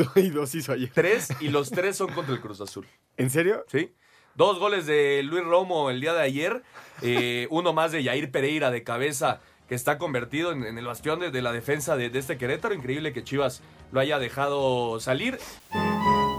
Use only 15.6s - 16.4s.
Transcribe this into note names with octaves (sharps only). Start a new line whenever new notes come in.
F#2 E3 G#3 A5
D2 C#3 G#3 B5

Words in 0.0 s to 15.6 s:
y dos hizo ayer. Tres y los tres son contra el Cruz Azul. ¿En serio? ¿Sí? Dos goles de Luis Romo el día de ayer. eh, uno más de Yair Pereira de cabeza, que está convertido en, el bastión de, la defensa de, este Querétaro. Increíble que Chivas lo haya dejado salir.